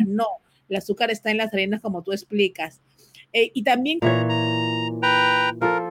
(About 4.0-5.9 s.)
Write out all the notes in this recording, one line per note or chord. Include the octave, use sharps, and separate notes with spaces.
A#2 E3 C#5 A#5
A#5
B4 G5 A#5
F3 A4 A#4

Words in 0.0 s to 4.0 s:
No, el azúcar está en las harinas como tú explicas. Eh, y también